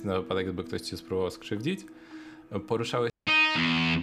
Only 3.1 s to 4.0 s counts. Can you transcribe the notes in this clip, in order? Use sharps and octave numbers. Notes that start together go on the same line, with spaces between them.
D#4
E2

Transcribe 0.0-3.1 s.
na wypadek gdyby ktoś cię spróbował skrzywdzić. Poruszały